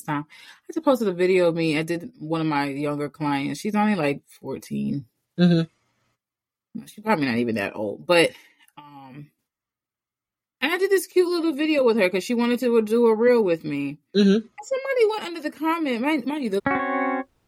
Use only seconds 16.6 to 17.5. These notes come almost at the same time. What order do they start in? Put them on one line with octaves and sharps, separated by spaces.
C#4 F#4 C4 C#5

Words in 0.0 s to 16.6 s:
time. I just posted a video of me. I did one of my younger clients. She's only like 14 Mm-hmm. She's probably not even that old, but um, and I did this cute little video with her because she wanted to do a reel with me. Mm-hmm. And somebody went under the comment, mind, mind you, the